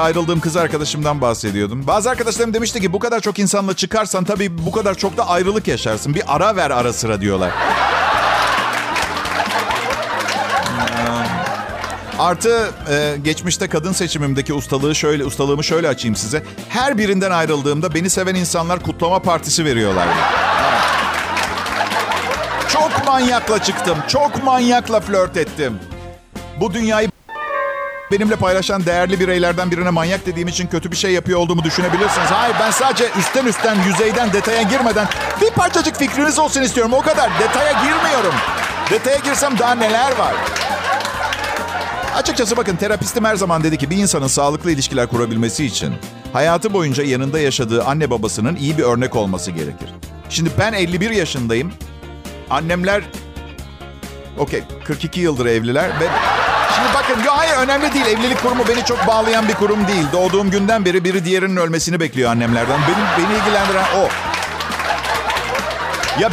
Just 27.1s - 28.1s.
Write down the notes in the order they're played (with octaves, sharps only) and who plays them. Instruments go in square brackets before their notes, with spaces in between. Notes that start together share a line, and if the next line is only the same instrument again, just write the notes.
[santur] A5
D5
A#5
C#5
C5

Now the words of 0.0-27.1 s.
ayrıldığım kız arkadaşımdan bahsediyordum. Bazı arkadaşlarım demişti ki bu kadar çok insanla çıkarsan tabii bu kadar çok da ayrılık yaşarsın. Bir ara ver ara sıra diyorlar. Artı e, geçmişte kadın seçimimdeki ustalığı şöyle ustalığımı şöyle açayım size. Her birinden ayrıldığımda beni seven insanlar kutlama partisi veriyorlardı. Çok manyakla çıktım. Çok manyakla flört ettim. Bu dünyayı